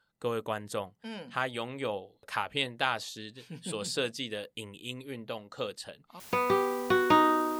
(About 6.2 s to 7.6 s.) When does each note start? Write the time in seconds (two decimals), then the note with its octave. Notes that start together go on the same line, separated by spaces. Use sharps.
6.33 B3
6.50 G4
6.90 F#4
7.10 D#4